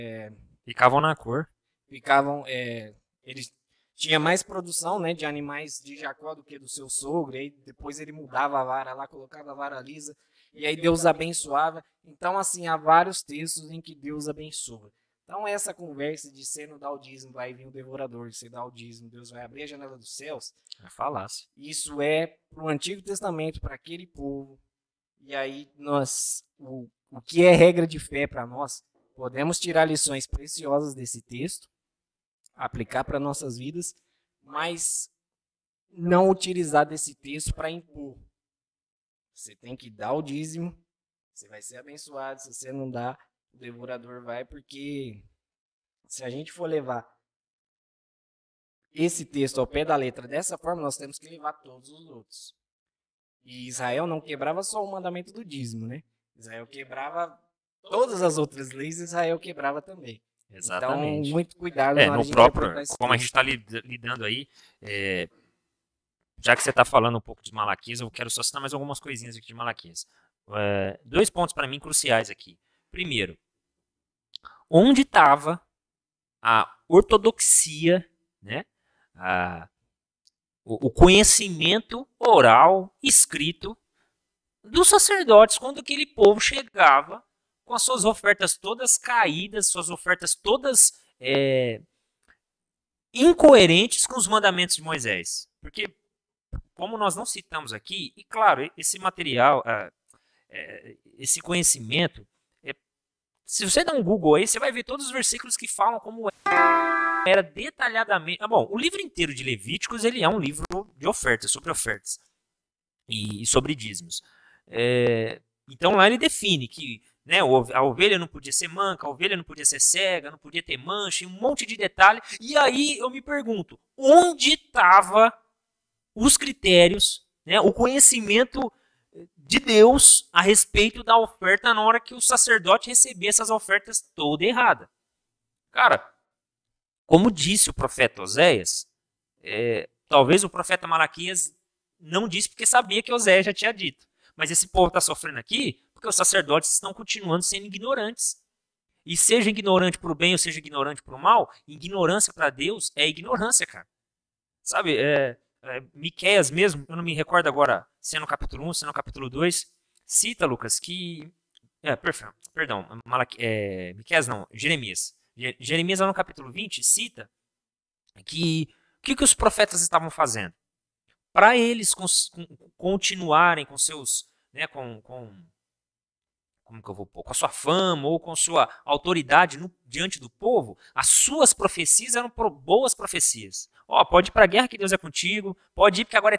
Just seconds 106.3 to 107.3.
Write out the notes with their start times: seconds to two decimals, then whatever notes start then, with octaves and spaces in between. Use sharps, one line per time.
106.46 G4
106.51 F3
106.56 E4